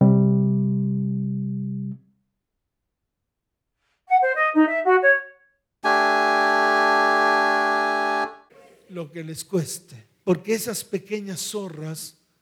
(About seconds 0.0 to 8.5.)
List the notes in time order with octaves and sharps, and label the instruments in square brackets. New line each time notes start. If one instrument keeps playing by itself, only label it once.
[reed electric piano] C3 G3
[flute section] F#5
C5
D#5
D#4
E5
F#4
C#5
[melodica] A3 D4 G4 G#5